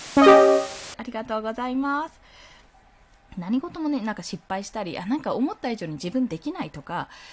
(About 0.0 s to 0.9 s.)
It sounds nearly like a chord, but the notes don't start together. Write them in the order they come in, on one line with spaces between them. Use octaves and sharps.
C#4 D#5 G4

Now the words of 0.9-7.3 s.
ありがとうございます。何事もね、なんか失敗したり、あ、なんか思った以上に自分できないとか、